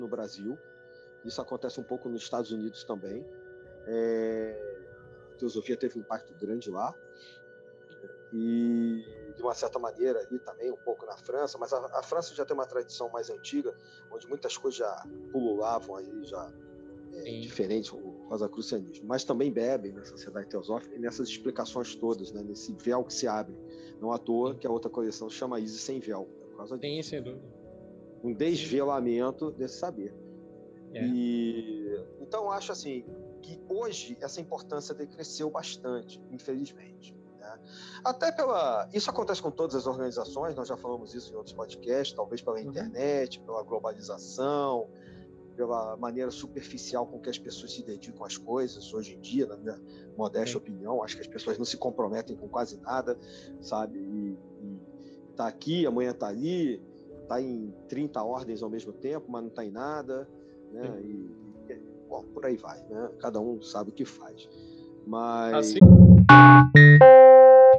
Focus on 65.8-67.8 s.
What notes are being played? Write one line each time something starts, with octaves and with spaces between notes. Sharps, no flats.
E2 G#2 B2 F3 F#3
C3 D4 G#5 C#6 F#6
D3 A#6
C5 G5